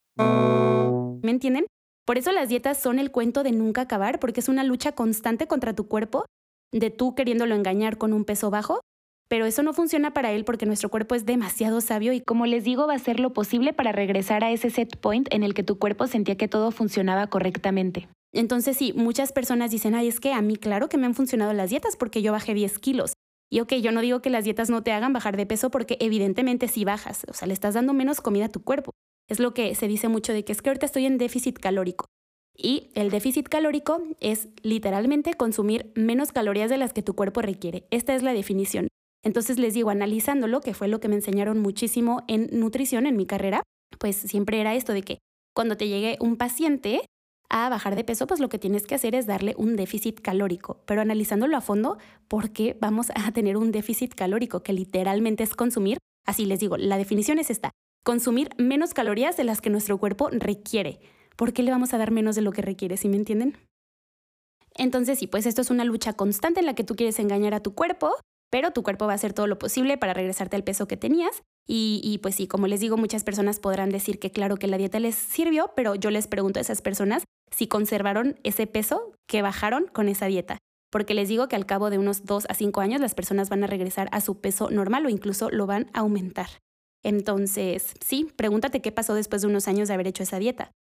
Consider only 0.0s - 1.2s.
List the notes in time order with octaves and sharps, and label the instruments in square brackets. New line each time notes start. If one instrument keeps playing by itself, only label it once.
[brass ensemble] B2 [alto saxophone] A3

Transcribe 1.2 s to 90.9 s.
me entienden? Por eso las dietas son el cuento de nunca acabar, porque es una lucha constante contra tu cuerpo, de tú queriéndolo engañar con un peso bajo, pero eso no funciona para él porque nuestro cuerpo es demasiado sabio y como les digo va a ser lo posible para regresar a ese set point en el que tu cuerpo sentía que todo funcionaba correctamente. Entonces sí, muchas personas dicen, ay, es que a mí claro que me han funcionado las dietas porque yo bajé 10 kilos. Y ok, yo no digo que las dietas no te hagan bajar de peso porque evidentemente sí bajas, o sea, le estás dando menos comida a tu cuerpo. Es lo que se dice mucho de que es que ahorita estoy en déficit calórico. Y el déficit calórico es literalmente consumir menos calorías de las que tu cuerpo requiere. Esta es la definición. Entonces les digo, analizándolo, que fue lo que me enseñaron muchísimo en nutrición en mi carrera, pues siempre era esto de que cuando te llegue un paciente a bajar de peso, pues lo que tienes que hacer es darle un déficit calórico. Pero analizándolo a fondo, ¿por qué vamos a tener un déficit calórico? Que literalmente es consumir, así les digo, la definición es esta, consumir menos calorías de las que nuestro cuerpo requiere. ¿por qué le vamos a dar menos de lo que requiere? ¿Sí me entienden? Entonces sí, pues esto es una lucha constante en la que tú quieres engañar a tu cuerpo, pero tu cuerpo va a hacer todo lo posible para regresarte al peso que tenías. Y, y, pues sí, como les digo, muchas personas podrán decir que claro que la dieta les sirvió, pero yo les pregunto a esas personas si conservaron ese peso que bajaron con esa dieta. Porque les digo que al cabo de unos 2 a 5 años las personas van a regresar a su peso normal o incluso lo van a aumentar. Entonces, sí, pregúntate qué pasó después de unos años de haber hecho esa dieta.